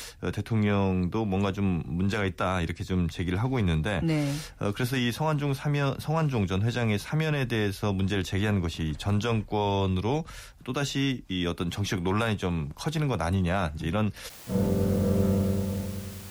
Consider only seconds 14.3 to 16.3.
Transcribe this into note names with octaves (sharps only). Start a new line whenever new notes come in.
F1 G2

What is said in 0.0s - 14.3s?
어, 대통령도 뭔가 좀 문제가 있다 이렇게 좀 제기를 하고 있는데 네. 어, 그래서 이 성완종 사면 성완종 전 회장의 사면에 대해서 문제를 제기한 것이 전 정권으로 또다시 이 어떤 정치적 논란이 좀 커지는 것 아니냐 이제 이런